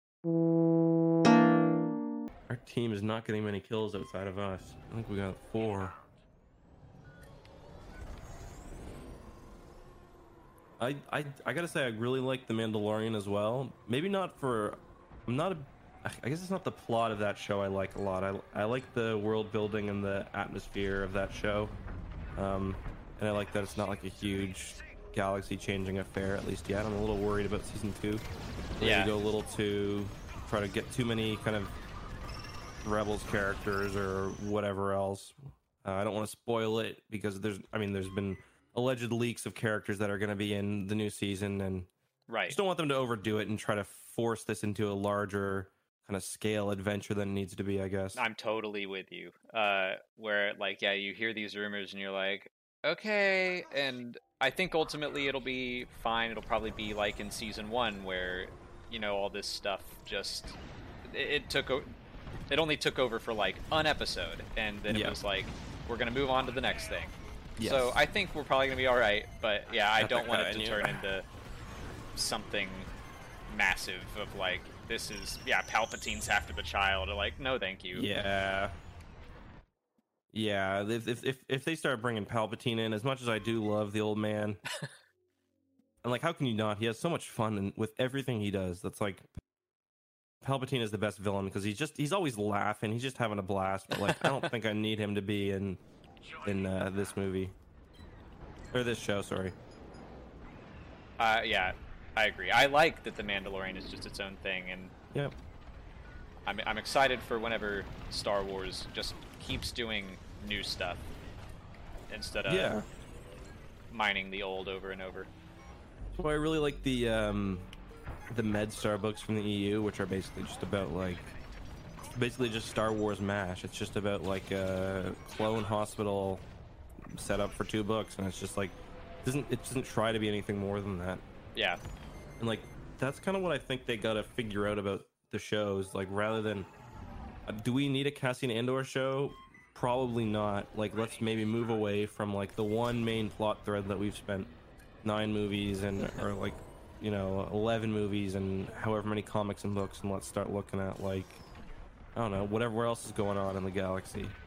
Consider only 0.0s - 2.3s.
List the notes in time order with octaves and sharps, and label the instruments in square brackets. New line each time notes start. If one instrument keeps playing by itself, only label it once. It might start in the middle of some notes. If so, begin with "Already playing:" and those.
[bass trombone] E3
[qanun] A#3 D4